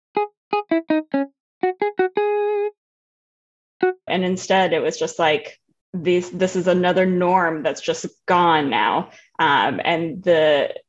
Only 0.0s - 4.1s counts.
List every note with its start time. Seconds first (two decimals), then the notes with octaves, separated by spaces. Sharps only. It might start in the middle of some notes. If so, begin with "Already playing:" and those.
0.17 G#4
0.53 G#4
0.71 E4
0.90 D#4
1.14 C#4
1.63 F#4
1.82 G#4
1.99 F#4
2.17 G#4
3.83 F#4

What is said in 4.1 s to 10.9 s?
and instead it was just like these this is another norm that's just gone now. Um, and the